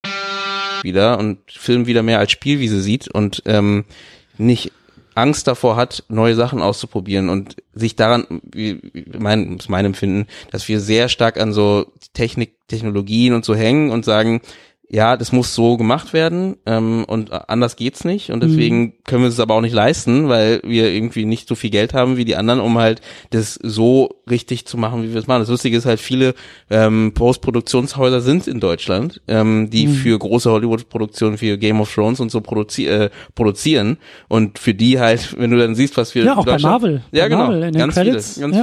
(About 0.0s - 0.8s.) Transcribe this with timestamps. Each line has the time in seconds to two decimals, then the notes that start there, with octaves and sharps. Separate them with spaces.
0.05 G3